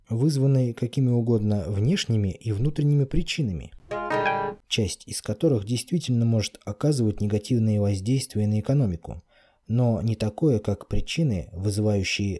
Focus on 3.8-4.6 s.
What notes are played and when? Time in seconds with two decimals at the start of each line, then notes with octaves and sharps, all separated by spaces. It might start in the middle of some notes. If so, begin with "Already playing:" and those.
3.91 G#3 F4
4.10 A#2 D3 G3 G#3 D#4
4.26 G5 G#5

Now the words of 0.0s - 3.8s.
вызванный какими угодно внешними и внутренними причинами,